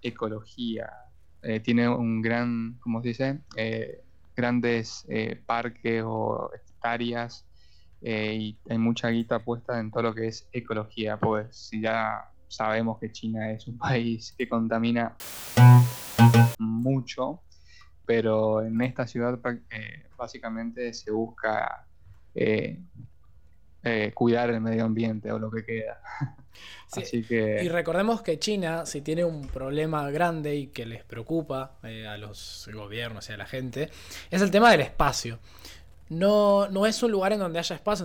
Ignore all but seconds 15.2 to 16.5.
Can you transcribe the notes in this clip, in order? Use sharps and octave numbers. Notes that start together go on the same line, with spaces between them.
B2
A#2
A#2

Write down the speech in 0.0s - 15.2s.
ecología eh, tiene un gran, ¿cómo se dice? Eh, grandes eh, parques o hectáreas y hay mucha guita puesta en todo lo que es ecología, pues si ya sabemos que China es un país que contamina